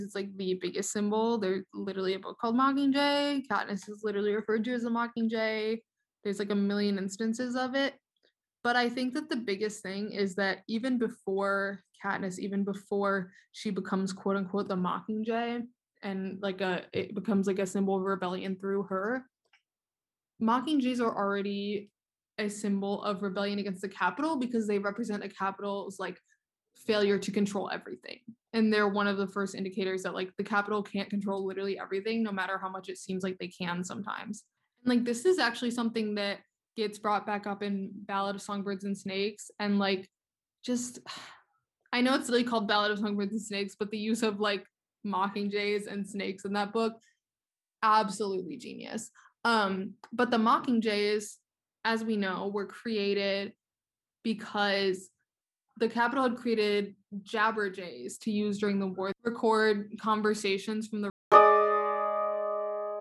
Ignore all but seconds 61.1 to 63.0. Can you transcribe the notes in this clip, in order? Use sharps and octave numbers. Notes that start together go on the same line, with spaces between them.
G#3 D5 D#6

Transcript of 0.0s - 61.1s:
It's like the biggest symbol. There's literally a book called Mockingjay. Katniss is literally referred to as a Mockingjay. There's like a million instances of it. But I think that the biggest thing is that even before Katniss, even before she becomes quote unquote the Mockingjay, and like a it becomes like a symbol of rebellion through her, Mockingjays are already a symbol of rebellion against the Capitol because they represent the Capitol's like failure to control everything. And they're one of the first indicators that like the Capitol can't control literally everything, no matter how much it seems like they can sometimes like this is actually something that gets brought back up in Ballad of Songbirds and Snakes and like just I know it's really called Ballad of Songbirds and Snakes, but the use of like mocking jays and snakes in that book absolutely genius. Um but the mocking jays, as we know were created because the Capitol had created jabberjays to use during the war, to record conversations from the